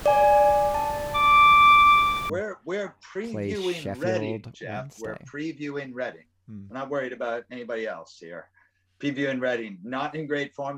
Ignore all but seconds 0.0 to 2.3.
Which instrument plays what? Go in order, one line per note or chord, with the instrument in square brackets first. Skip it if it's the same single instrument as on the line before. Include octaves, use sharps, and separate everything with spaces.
[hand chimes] D5 G#5
A5
[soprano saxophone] D6